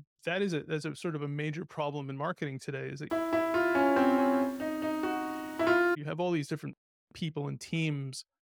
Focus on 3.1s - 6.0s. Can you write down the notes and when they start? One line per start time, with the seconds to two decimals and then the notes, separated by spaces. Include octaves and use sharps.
3.11 E4
3.33 E4
3.54 F4
3.75 C#4
3.96 C4
4.18 C#4
4.60 D#4
4.82 D#4
5.03 F#4
5.59 E4
5.67 F4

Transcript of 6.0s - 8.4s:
you have all these different people and teams